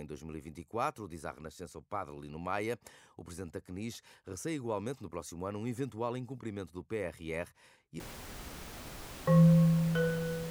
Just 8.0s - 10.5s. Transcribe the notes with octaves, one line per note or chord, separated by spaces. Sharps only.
E3
B4